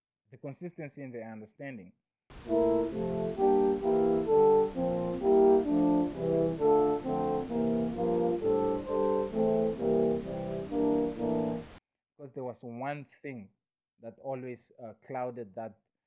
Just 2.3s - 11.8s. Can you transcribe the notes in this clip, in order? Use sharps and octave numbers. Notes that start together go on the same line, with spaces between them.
A#2 A3 E4 A#4
C3 F3 A3
G3 A#3 D4 G4
E3 A#3 E4 G4
D3 G3 D4 A4
A#2 F3 C4
G3 A#3 E4 G4
F3 A3 D4
E2 C3 E3 G3
D3 A3 D4 F4 A4
F2 D3 A3 C4
C3 E3 A#3
G2 F3 A#3 F4
A2 G3 D4 A4 C5
G3 D4 A4 C5
E2 E3 A3 C4
C3 E3 G3 A#3
C3 E3 G3
G2 E3 A#3 D4
A2 E3 A#3 D4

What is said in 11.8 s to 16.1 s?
Because there was one thing that always uh, clouded that